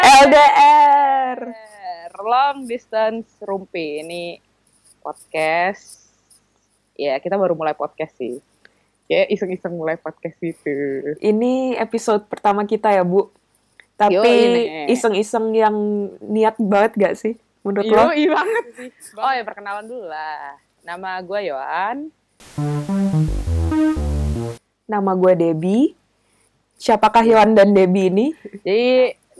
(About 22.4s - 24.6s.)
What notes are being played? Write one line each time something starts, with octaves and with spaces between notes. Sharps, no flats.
D3
G3
D#3
G1
E2
D#4
D2
A#2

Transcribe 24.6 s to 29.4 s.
Nama gue Debbie. Siapakah Yohan dan Debbie ini? Jadi